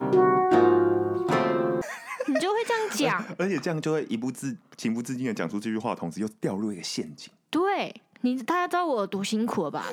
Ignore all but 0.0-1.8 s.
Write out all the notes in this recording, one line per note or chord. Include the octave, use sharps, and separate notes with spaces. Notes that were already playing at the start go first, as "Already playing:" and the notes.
Already playing: D2 C3 D#3 G3 A#3
F#4
G#2 F3 A#3 D#4 F4
D#2 C#3 F3 A3 C4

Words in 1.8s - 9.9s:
你就会这样讲。而且这样就会一不自情不自禁的讲出这句话，同时又掉入一个陷阱。对你，大家知道我有多辛苦了吧？